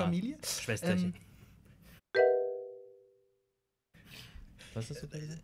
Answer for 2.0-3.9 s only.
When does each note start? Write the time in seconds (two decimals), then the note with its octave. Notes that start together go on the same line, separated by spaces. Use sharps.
2.15 G4 A#4 B4 D#5 E5 F#5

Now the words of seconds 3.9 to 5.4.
Was hast du da gesagt?